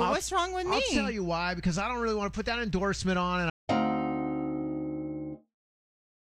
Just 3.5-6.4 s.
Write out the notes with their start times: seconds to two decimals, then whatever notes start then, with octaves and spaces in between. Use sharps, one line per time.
3.69 D2 C4 D#4 F5 F#5